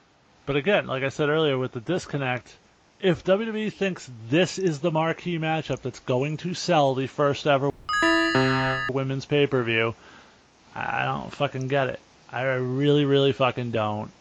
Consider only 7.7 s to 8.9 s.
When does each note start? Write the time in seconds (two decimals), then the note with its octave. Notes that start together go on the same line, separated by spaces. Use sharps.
7.89 D#6 G#6
8.02 E4 A6 B6 F7
8.35 C3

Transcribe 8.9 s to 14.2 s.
women's pay per view, I don't fucking get it. I really, really fucking don't.